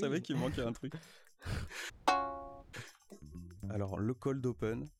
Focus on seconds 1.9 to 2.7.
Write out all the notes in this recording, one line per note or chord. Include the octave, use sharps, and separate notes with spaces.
C#4 F4 F#4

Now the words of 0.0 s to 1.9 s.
savais qu'il manquait un truc.